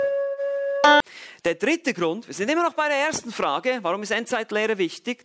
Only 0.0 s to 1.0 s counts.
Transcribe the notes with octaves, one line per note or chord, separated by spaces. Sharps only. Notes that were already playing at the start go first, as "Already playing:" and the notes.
Already playing: C#5
C#5
D4